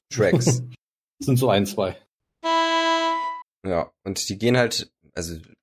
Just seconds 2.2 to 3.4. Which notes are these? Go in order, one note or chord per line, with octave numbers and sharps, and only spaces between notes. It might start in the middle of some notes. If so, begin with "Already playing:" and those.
E4 B5